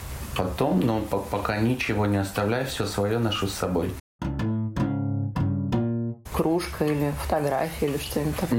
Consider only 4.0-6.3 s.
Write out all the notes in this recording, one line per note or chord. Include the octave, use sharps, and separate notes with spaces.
C#2 D4
A2
G#2 C#3
G2 C#3
A#2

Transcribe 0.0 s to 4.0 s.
потом, но пока ничего не оставляю, все свое ношу с собой.